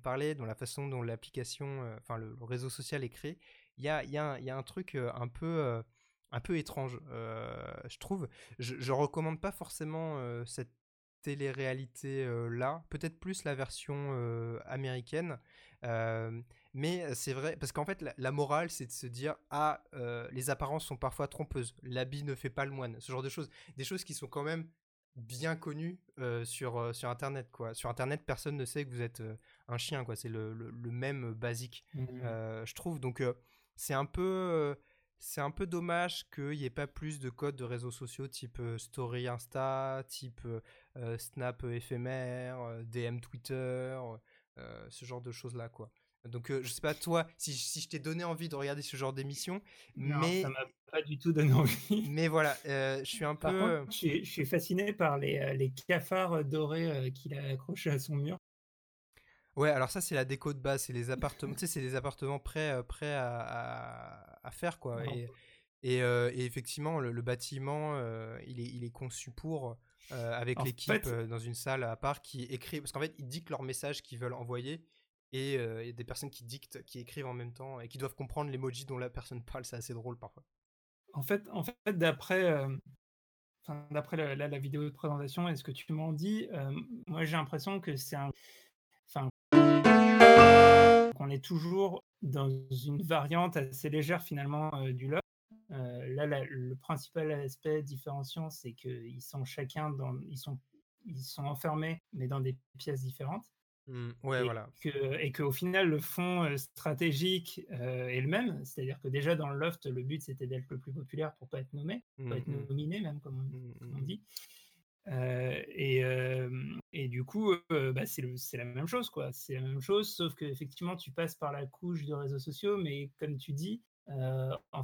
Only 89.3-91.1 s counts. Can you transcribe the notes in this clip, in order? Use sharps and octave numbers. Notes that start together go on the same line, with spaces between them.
D3 E4
A3 B3 A4
A#3 G4 D#5
F#1 D6 E7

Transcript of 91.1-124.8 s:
qu'on est toujours dans une variante assez légère finalement euh, du loft. Euh, là, le principal aspect différenciant, c'est qu'ils sont chacun dans, ils sont, ils sont enfermés, mais dans des pièces différentes. Mmh, ouais, et voilà. Que, et qu'au final, le fond euh, stratégique est le même. C'est-à-dire que déjà dans le loft, le but c'était d'être le plus populaire pour pas être nommé, pour pas être mmh, mmh. nominé même, comme on dit. Euh, et, euh, et, du coup, euh, bah, c'est la même chose, quoi. C'est la même chose, sauf que effectivement, tu passes par la couche de réseaux sociaux, mais comme tu dis, en